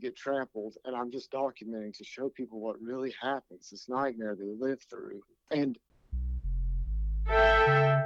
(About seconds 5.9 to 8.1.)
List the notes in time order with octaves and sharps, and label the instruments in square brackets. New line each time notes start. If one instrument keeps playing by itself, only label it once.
[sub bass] B1
F1
G#1
[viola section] A4 E5 G5
[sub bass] C#3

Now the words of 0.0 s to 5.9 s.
get trampled and I'm just documenting to show people what really happens, this nightmare they live through. And